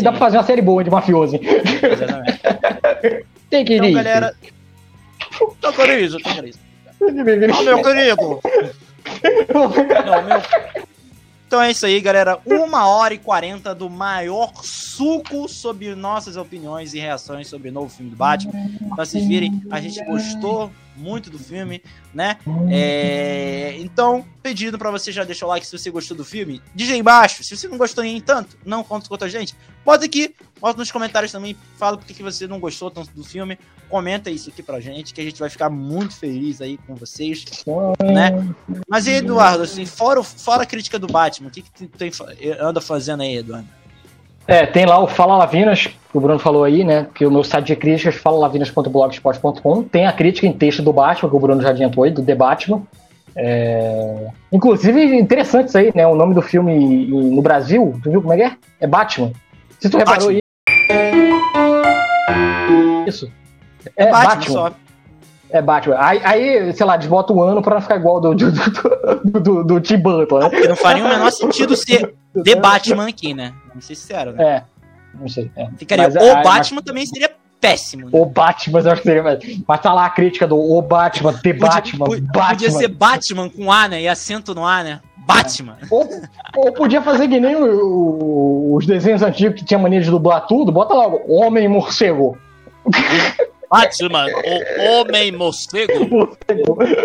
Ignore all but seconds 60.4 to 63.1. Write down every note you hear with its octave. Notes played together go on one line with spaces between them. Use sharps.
D7
G#3
E4
B5
D4
F5
F2
E3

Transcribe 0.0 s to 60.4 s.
dá pra fazer uma série boa de mafioso. Exatamente. tem que ir. Então, galera. Tô querido, tô querido. Oh, meu querido. Não, meu... Então é isso aí, galera. Uma hora e quarenta do maior suco sobre nossas opiniões e reações sobre o novo filme do Batman. Pra vocês virem, a gente gostou muito do filme, né? É... Então, pedindo para você já deixar o like se você gostou do filme. Diz aí embaixo. Se você não gostou nem tanto, não conta com a gente. Bota aqui, bota nos comentários também. Fala porque que você não gostou tanto do filme. Comenta isso aqui pra gente, que a gente vai ficar muito feliz aí com vocês, né? Mas e Eduardo, assim, fora, fora a crítica do Batman, o que, que tem, anda fazendo aí, Eduardo? É, tem lá o Fala Lavinas, que o Bruno falou aí, né? Que o meu site de críticas, falalavinas.blogspot.com, tem a crítica em texto do Batman, que o Bruno já adiantou aí, do The Batman. É... Inclusive, interessante isso aí, né? O nome do filme no Brasil, tu viu como é que é? É Batman. Se tu reparou Batman.